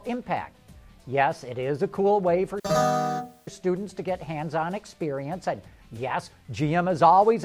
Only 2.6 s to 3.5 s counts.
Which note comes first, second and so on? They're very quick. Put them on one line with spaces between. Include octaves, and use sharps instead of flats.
G3 D#3 B3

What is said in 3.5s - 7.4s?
students to get hands on experience and Yes, GM is always